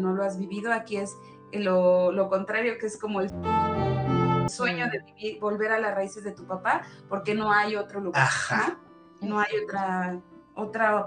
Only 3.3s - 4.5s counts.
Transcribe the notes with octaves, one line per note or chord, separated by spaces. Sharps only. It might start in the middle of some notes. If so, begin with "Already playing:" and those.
Already playing: F2
D#3 A3 D#4 A4
C2 G4
C3 F3 A4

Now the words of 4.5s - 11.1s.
sueño de vivir, volver a las raíces de tu papá, porque no hay otro lugar, ¿no? hay otra, otra